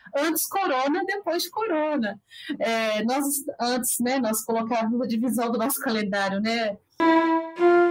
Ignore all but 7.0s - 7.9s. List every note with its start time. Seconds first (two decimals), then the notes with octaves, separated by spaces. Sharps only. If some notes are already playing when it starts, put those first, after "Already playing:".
Already playing: E4
7.57 F4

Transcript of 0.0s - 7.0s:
antes corona, depois corona. É, nós antes, né, nós colocávamos a divisão do nosso calendário, né,